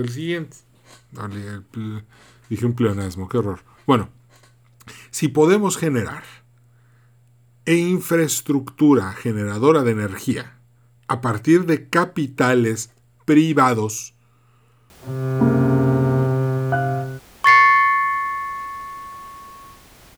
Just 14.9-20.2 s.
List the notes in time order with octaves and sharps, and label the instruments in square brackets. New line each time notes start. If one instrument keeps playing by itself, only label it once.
[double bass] C3
[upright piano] F#1 C#2 A#3
F5 F#6
[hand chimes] C#6 A6 C7 C#7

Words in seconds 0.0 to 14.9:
el siguiente. dije un pleonasmo, qué horror. Bueno, si podemos generar infraestructura generadora de energía a partir de capitales privados,